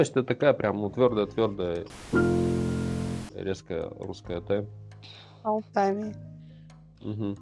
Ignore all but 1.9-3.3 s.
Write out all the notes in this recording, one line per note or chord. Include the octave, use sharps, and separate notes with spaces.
F1 F4 F6